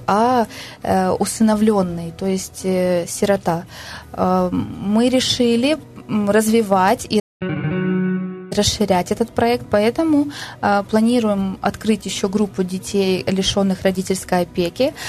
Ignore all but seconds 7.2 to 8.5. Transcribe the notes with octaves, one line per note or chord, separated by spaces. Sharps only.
F#3
D#3
D3
D#3
F#3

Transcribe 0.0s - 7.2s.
а усыновленный, то есть сирота. Мы решили развивать и